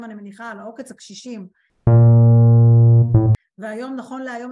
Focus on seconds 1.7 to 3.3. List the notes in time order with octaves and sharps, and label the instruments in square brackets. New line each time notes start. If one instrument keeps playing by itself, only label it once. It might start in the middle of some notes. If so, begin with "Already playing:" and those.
[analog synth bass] A#2
A2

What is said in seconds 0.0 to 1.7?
אני מניחה על העוקץ הקשישים